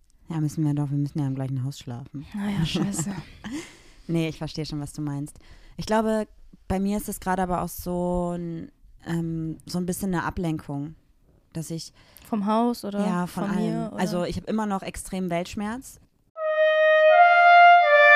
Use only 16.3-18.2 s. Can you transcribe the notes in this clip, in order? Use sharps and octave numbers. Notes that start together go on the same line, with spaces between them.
D#5
F5
D5